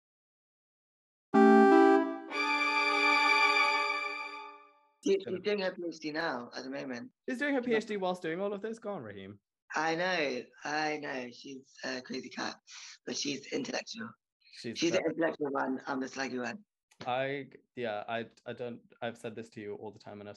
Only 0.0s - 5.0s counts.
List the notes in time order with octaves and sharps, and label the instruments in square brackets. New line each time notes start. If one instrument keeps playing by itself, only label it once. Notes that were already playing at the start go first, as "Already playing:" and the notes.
[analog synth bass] A3 [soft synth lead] C#4 [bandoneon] G4
[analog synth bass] E4
[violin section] D4 G#4 A5 D6 D#6 D7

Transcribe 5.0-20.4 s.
She. She's doing her PhD now at the moment. She's doing her PhD whilst doing all of this. Go on, Raheem. I know, I know. She's a crazy cat, but she's intellectual. She's, she's the intellectual one. I'm the slaggy one. I yeah, I I don't I've said this to you all the time and I've